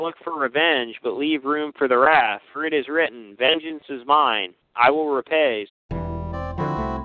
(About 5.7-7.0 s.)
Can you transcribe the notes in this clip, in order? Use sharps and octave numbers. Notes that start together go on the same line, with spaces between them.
E1 E3 G3
C4 D5
D3 F3 C4 E4 F#4
C2 A3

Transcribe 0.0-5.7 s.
look for revenge, but leave room for the wrath, for it is written, Vengeance is mine, I will repay,